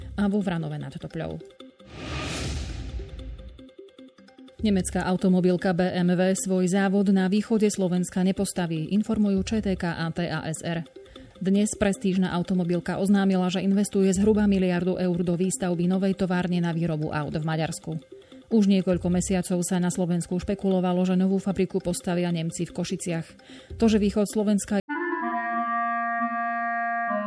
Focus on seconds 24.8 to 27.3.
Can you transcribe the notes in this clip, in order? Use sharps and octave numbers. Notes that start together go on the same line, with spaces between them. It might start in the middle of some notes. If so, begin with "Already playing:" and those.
D4
E4
F4
E4
A#3
A#3
A#3
A#3
G#3